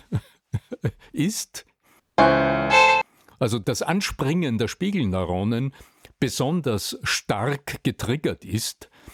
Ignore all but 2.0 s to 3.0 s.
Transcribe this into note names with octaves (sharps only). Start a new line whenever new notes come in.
C#2 E3 C#4 C5 F#6
A4 C5 G#5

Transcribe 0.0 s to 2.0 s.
ist,